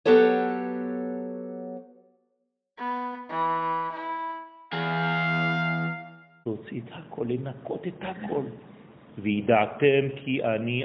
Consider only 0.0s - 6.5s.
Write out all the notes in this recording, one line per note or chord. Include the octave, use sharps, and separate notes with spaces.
F#3 B3 G4 A4 C#5
B3
E3
E4
E2 G#4 F5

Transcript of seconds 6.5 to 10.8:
להוציא את הכל, לנקות את הכל. וידעתם כי אני